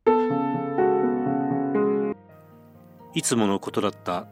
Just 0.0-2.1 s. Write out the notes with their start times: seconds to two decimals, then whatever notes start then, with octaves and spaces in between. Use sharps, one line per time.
0.06 B3 A4
0.30 C#3
0.54 C#3
0.78 G#3 F#4
1.03 B3
1.26 C#3
1.51 C#3
1.74 G#3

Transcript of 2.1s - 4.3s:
いつものことだった。